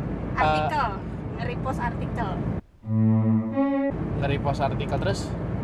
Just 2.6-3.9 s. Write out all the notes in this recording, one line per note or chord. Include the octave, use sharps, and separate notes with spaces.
A2
C#4